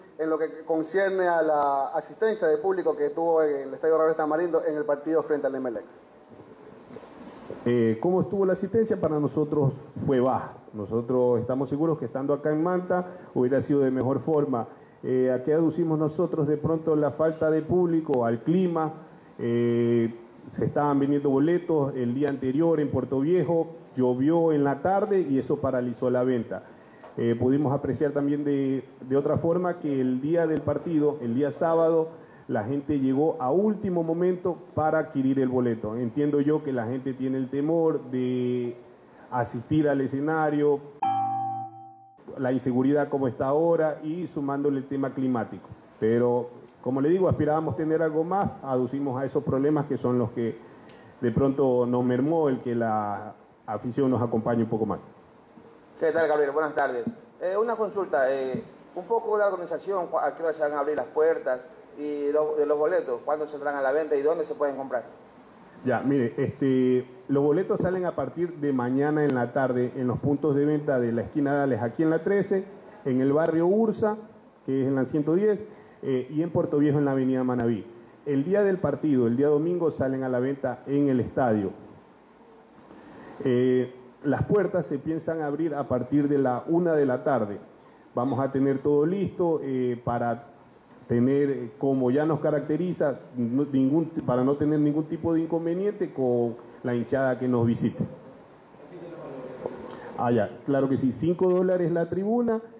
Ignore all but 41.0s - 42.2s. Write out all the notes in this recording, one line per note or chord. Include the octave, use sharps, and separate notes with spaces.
A#2 G#3 C#4 E4 G5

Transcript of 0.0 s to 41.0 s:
en lo que concierne a la asistencia de público que tuvo en el Estadio Robert Tamarindo en el partido frente al Emelec? Eh, ¿Cómo estuvo la asistencia? Para nosotros fue baja. Nosotros estamos seguros que estando acá en Manta hubiera sido de mejor forma. Eh, ¿A qué aducimos nosotros de pronto la falta de público? Al clima. Eh, se estaban vendiendo boletos el día anterior en Puerto Viejo, llovió en la tarde y eso paralizó la venta. pudimos apreciar también de, de otra forma que el día del partido, el día sábado, la gente llegó a último momento para adquirir el boleto. Entiendo yo que la gente tiene el temor de asistir al escenario,